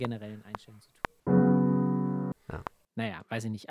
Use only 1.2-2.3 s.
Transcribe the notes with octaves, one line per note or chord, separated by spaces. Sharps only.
C#3 F#3 B3